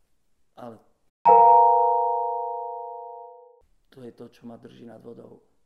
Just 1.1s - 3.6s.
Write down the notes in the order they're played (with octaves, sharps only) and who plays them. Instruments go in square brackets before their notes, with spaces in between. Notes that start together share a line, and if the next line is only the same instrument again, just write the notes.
[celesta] A#4 B4 F5 G#5 A#5